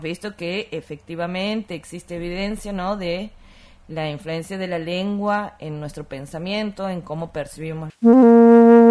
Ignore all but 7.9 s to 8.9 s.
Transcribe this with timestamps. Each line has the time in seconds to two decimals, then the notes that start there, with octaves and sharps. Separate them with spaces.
8.03 A#3
8.13 C4
8.23 A#3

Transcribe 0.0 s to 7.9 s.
visto que efectivamente existe evidencia, ¿no?, de la influencia de la lengua en nuestro pensamiento, en cómo percibimos